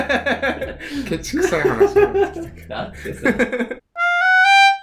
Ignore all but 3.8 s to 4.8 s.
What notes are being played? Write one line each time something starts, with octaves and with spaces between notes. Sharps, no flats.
F5
F#5
G5